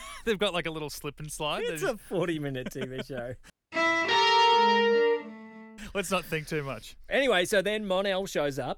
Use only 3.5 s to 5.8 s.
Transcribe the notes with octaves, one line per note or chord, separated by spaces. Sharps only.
E4
G4 A4 A#4 A#5
G#3
D4
A3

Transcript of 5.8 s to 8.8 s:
let's not think too much. Anyway, so then Mon-El shows up.